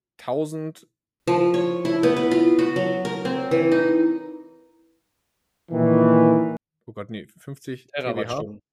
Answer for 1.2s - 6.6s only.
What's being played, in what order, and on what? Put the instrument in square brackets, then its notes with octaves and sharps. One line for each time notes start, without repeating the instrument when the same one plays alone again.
[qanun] F3
C#5
E4
B3
B4
F4
F#4
F#3
A#4
C4
E3
D#4
[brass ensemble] A#2 D#3 E3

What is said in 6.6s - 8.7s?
oh Gott, nee, 50 Terawattstunden.